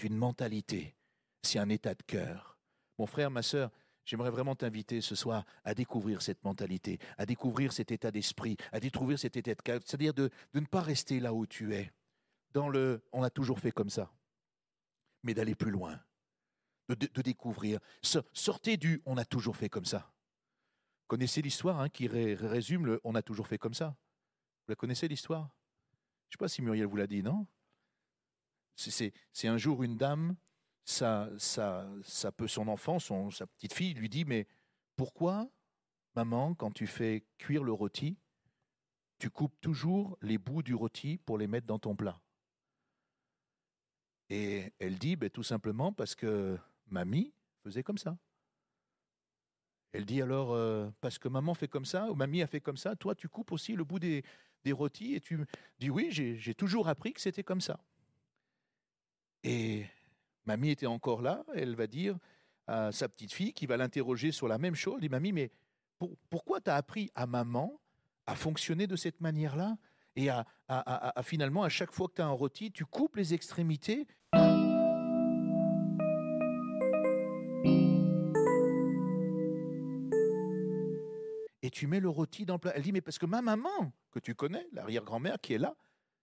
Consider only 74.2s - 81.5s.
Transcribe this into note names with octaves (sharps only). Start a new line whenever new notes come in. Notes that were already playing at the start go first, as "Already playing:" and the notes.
E3 G3 B3 D#4 E5
D#5
D#5
C5
D#5
C5
D#3 F#3 C4 D#4
A4
B4
A4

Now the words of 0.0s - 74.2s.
une mentalité c'est un état de cœur. Mon frère, ma sœur, j'aimerais vraiment t'inviter ce soir à découvrir cette mentalité, à découvrir cet état d'esprit, à découvrir cet état de cœur, c'est-à-dire de, ne pas rester là où tu es, dans le on a toujours fait comme ça, mais d'aller plus loin, de, découvrir. Sortez du on a toujours fait comme ça. Connaissez l'histoire hein, qui ré, résume le on a toujours fait comme ça Vous la connaissez l'histoire? Je ne sais pas si Muriel vous l'a dit, non? C'est un jour une dame ça, peut son enfant, son, sa petite fille lui dit mais pourquoi maman quand tu fais cuire le rôti, tu coupes toujours les bouts du rôti pour les mettre dans ton plat? Et elle dit ben, tout simplement parce que mamie faisait comme ça. Elle dit alors euh, parce que maman fait comme ça ou mamie a fait comme ça, toi tu coupes aussi le bout des, des rôtis et tu dis oui j'ai toujours appris que c'était comme ça. Et Mamie était encore là, elle va dire à sa petite fille qui va l'interroger sur la même chose, elle dit Mamie, mais pour, pourquoi tu appris à maman à fonctionner de cette manière-là et à, finalement, à chaque fois que tu as un rôti, tu coupes les extrémités